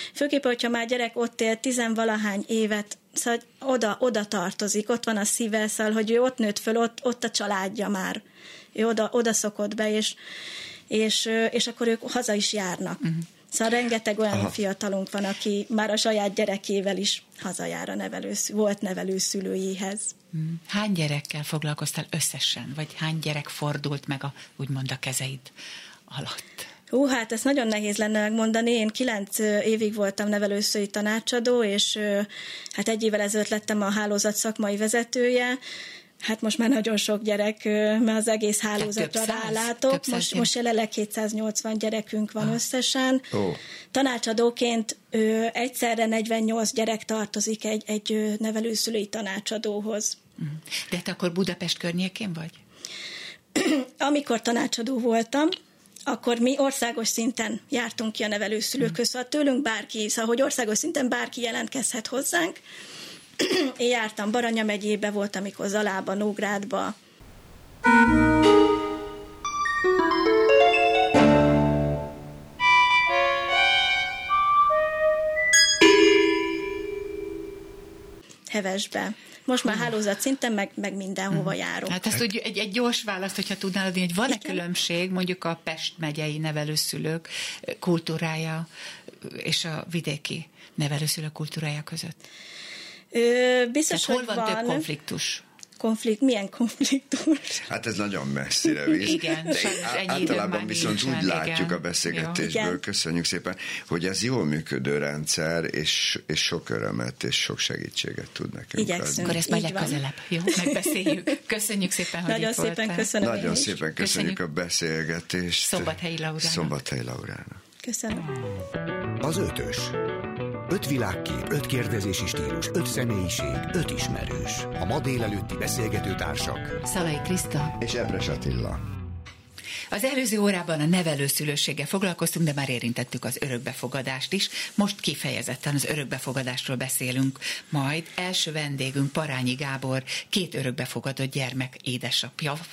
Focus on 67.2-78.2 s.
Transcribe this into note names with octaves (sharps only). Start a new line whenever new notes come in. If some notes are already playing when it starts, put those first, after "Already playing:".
A#3 B3 A#4 B4 B6
A#1 A#2 D#4 A#4
G#4 A4 G5 G#5
D6
A#6
F#4
E4
C6
A4
C#5
F5
E7
F#5
D2 G#2 C4 D4
B5 D6
F4 C#5
F#5 G5
D6
D#5
B6
G#6
E4 G4 G#4 B5 D7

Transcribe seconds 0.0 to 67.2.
főképp, hogyha már gyerek ott él tizenvalahány évet, szóval oda, oda tartozik, ott van a szíve, szóval, hogy ő ott nőtt föl, ott, ott a családja már. Ő oda, oda szokott be, és, és, és akkor ők haza is járnak. Uh-huh. Szóval rengeteg olyan Aha. fiatalunk van, aki már a saját gyerekével is hazajár a nevelősz, volt nevelőszülőjéhez. Mm. Hány gyerekkel foglalkoztál összesen, vagy hány gyerek fordult meg a, úgymond a kezeid alatt? Hú, hát ez nagyon nehéz lenne megmondani. Én kilenc évig voltam nevelőszői tanácsadó, és hát egy évvel ezelőtt lettem a hálózat szakmai vezetője, Hát most már nagyon sok gyerek, mert az egész hálózatra hát rálátok. Most, most jelenleg 280 gyerekünk van ah. összesen. Oh. Tanácsadóként ö, egyszerre 48 gyerek tartozik egy, egy nevelőszülői tanácsadóhoz. Mhm. De te akkor Budapest környékén vagy? Amikor tanácsadó voltam, akkor mi országos szinten jártunk ki a nevelőszülőkhöz, szóval tőlünk bárki, szóval hogy országos szinten bárki jelentkezhet hozzánk, én jártam Baranya megyébe, voltam, amikor Zalába, Nógrádba,